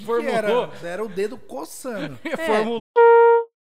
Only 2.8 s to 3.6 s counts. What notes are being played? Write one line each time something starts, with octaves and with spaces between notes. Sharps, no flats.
A#4